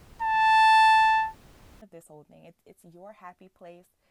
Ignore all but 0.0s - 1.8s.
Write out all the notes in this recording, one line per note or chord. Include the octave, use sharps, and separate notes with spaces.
A5